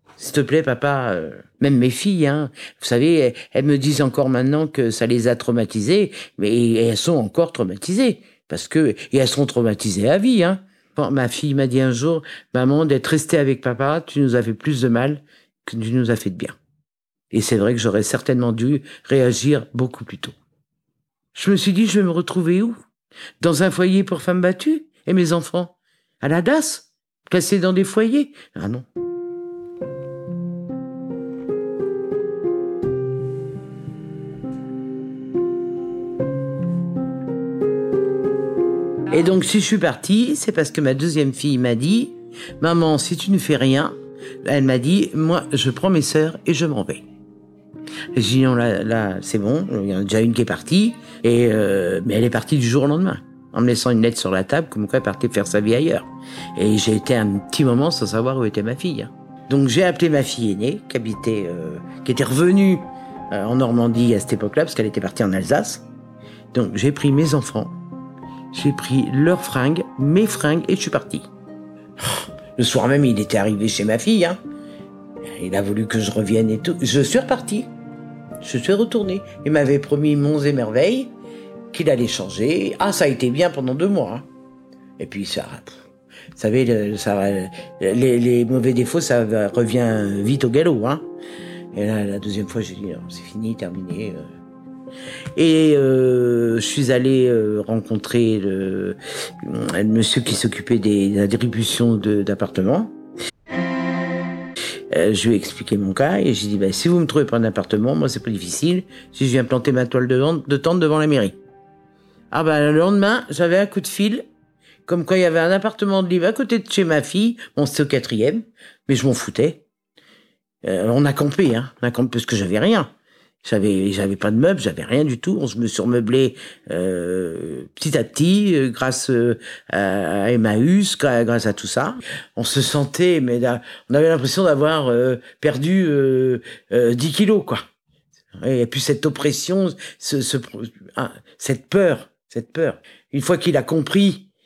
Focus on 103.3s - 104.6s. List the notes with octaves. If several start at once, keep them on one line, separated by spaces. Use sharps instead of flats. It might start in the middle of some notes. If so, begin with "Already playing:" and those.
F3 C4 E4